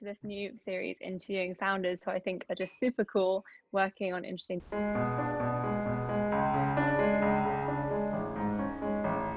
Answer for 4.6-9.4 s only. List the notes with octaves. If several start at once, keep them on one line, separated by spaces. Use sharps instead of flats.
G#3
B2
D4
B2
G#3
B2
G#3
C#2
C#3
D4
G#3
C#2
C#3
D4
G#3
A1
G#2
C#4
G#3
A1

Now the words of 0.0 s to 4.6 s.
this new series interviewing founders who I think are just super cool working on interesting